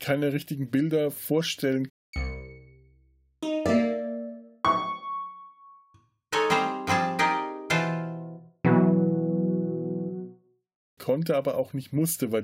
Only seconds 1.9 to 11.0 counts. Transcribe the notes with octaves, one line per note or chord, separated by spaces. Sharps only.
C2 C#7
D#4
A#3 D5 E5
C#6
G#3 D#4 A4 C#5 G#5
G3 C4 G#4 C5 A#5
F3 G3 C4 G#4 A5
D#4 G4 G#4 A#4 D5 D#5
B2 E3 F4 C5 F5 A5
B2 E3 F#3 F#4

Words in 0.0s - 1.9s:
keine richtigen Bilder vorstellen